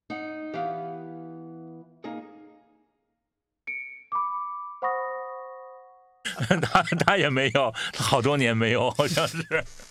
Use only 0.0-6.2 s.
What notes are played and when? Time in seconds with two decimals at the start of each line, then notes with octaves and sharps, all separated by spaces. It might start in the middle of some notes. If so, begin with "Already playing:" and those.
0.10 D#4 F#5
0.54 E3 B3 G4 F5
2.04 A#3 D#4 G#4
3.67 C#7 D7
4.12 B5 D6
4.82 C5 F#5 B5 C#6 D#6 A#6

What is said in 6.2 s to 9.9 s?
他他也没有，好多年没有，好像是。